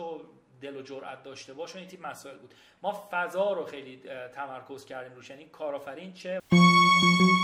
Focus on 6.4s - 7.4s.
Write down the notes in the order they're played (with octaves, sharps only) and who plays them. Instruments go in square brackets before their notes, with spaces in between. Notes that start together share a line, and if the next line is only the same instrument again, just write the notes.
[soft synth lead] F3 [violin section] C#6
[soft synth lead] F3
F#3